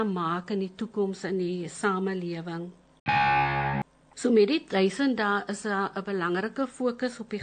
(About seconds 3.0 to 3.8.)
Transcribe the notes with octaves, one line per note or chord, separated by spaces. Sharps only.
C#2 G#5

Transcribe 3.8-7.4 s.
So met dit duisend daar is 'n belangrike fokus op die